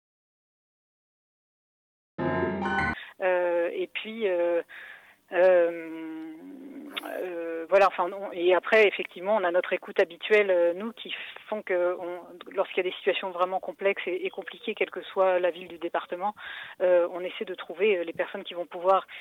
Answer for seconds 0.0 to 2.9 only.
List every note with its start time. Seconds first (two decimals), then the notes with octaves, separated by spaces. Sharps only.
2.18 F#2 F3
2.42 G3
2.62 G5 A#5 C6 F#6
2.78 D#2 B6 C7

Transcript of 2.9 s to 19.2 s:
et puis Euh, voilà, enfin, et après, effectivement, on a notre écoute habituelle, euh, nous, qui font que lorsqu'il y a des situations vraiment complexes et, compliquées, quelle que soit la ville du département, euh, on essaie de trouver les personnes qui vont pouvoir